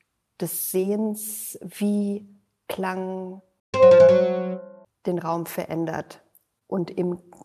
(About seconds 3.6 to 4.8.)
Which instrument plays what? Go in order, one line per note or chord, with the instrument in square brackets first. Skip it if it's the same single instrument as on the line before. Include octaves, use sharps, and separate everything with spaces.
[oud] C4
F#3
F3
E3
F#3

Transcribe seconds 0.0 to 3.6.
des Sehens, wie Klang